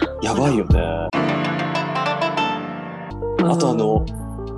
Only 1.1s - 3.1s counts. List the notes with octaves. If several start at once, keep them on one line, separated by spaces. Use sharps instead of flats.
G2 D3 E3 F3 A#3 E4
G3
E3
F3
E4
C4
D4
E4
A1 G2 F3 A#3 A4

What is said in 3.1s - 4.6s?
あとあの